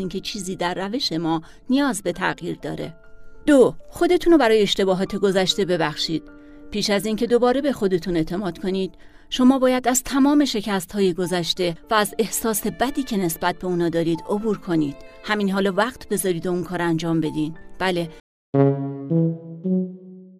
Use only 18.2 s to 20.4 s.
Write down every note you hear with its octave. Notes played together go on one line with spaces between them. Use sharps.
C#3
E3
F#3